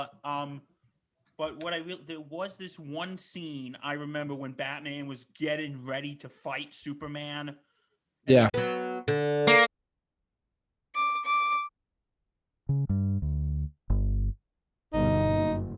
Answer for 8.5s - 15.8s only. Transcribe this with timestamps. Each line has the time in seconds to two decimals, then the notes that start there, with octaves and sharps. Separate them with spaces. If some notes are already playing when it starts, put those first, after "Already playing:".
8.54 F#3 B3
9.08 D3
9.48 A#3
10.95 D6
11.26 D6
12.69 C#3
12.89 G2
13.22 D2
13.90 G1
14.93 G1 B2 D#4
15.29 F#1